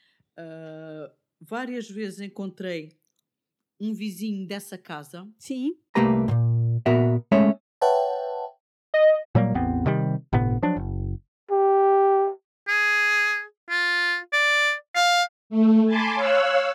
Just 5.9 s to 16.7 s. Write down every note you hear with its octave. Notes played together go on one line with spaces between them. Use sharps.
C2 A3 A#3 G4 B4 A#5
G2 A#2
A#2 B3 F#4 A#4 E5
G#3 A3 C#4 C#5 E5
B4 C#5 E5 F#5 G5 A5
D#5
A#2 F#3 G3 A#3
A1 E2 B3 C4
C3 D#3 G3
G1 A2 C3 B3
F3 F#3 D4
F#1
G4
G#4
F4
D5
F5
A3
G#5 A5 B5 C6 D6
C#5 F5 E6 F#6